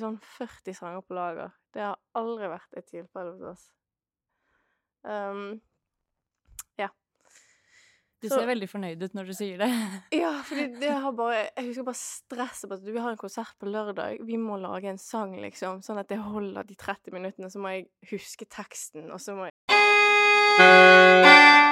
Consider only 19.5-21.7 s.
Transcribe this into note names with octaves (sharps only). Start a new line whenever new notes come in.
G#4
F#3
D4 G5